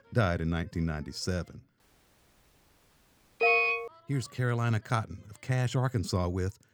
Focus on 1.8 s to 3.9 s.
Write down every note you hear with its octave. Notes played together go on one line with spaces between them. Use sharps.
A#4 F5 C#6 D#7